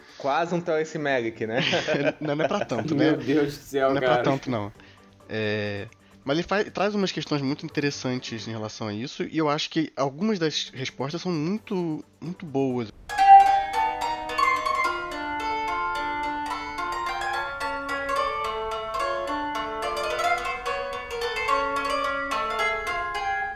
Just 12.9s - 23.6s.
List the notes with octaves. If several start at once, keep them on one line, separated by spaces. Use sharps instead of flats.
G#5
G4 G5
G5
D#4 G#5
B3 A5
D#4 A#5
B3
C#6
C6
D#4
C#6
C6
F4 B5
D4
A4
F4
D4
D4
A#5
A4 B5
F4
A#5
F4 G5
G#5
C#4 A5
C#4 A5
C#4 G#5
C#5
A4 D5
A3
A3
C5
F4 C#5
D4
A3
F4 D5
D5
D#5
B3
E5
F5
B3
C5
B3 C#5
B3
A#4
A4 B4
C5
C#4 C#5
C#4
C#5
D5
C#4
A3 D#5
F5
G#4 E5
F4 F5
G#4 G5